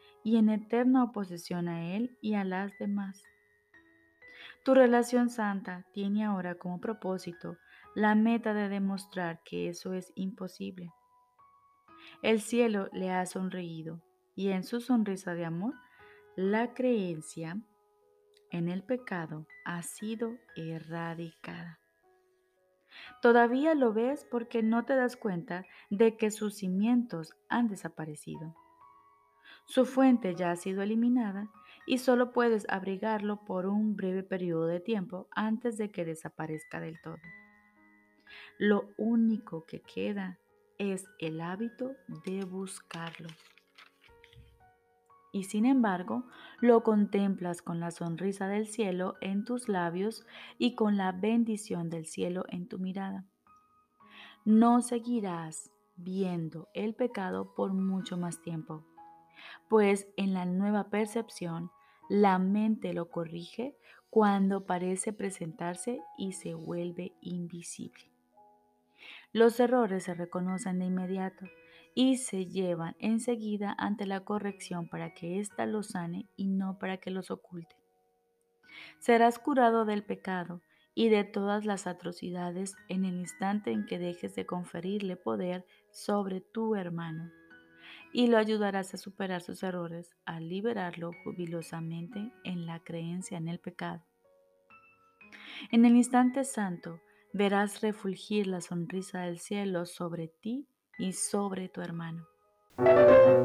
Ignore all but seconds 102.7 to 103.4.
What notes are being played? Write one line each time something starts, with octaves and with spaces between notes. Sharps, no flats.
B2
E5
B2 D5
B2 C5
B2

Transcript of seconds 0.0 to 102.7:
y en eterna oposición a Él y a las demás. Tu relación santa tiene ahora como propósito la meta de demostrar que eso es imposible. El cielo le ha sonreído y en su sonrisa de amor, la creencia en el pecado ha sido erradicada. Todavía lo ves porque no te das cuenta de que sus cimientos han desaparecido. Su fuente ya ha sido eliminada y solo puedes abrigarlo por un breve periodo de tiempo antes de que desaparezca del todo. Lo único que queda es el hábito de buscarlo. Y sin embargo, lo contemplas con la sonrisa del cielo en tus labios y con la bendición del cielo en tu mirada. No seguirás viendo el pecado por mucho más tiempo pues en la nueva percepción la mente lo corrige cuando parece presentarse y se vuelve invisible. Los errores se reconocen de inmediato y se llevan enseguida ante la corrección para que ésta los sane y no para que los oculte. Serás curado del pecado y de todas las atrocidades en el instante en que dejes de conferirle poder sobre tu hermano. Y lo ayudarás a superar sus errores al liberarlo jubilosamente en la creencia en el pecado. En el instante santo verás refulgir la sonrisa del cielo sobre ti y sobre tu hermano,